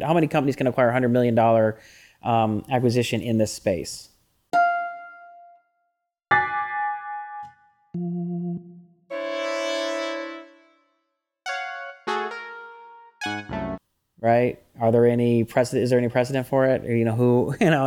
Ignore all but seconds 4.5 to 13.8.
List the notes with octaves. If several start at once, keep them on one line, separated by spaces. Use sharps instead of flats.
F5
G#5 D6 F#6 A6 B6 C7
F3
D4 E4 C5 C#5
C#5 F5 F#5
A3 F#4 G#4 A4
A#4
G#2 F#5 G#5
C2 F#2 A3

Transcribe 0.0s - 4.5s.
How many companies can acquire a hundred million dollar um, acquisition in this space?